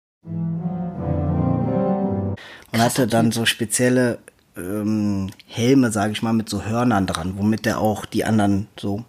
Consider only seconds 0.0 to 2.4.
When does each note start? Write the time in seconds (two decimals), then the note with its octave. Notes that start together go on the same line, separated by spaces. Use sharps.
0.24 G#2 E3
0.57 D2 F3 F#3
0.93 F2 A2 D3 E3 F3 B3
1.32 A#2 D#3 C4
1.60 F#3 G3 C4
2.01 E2 G2 A#2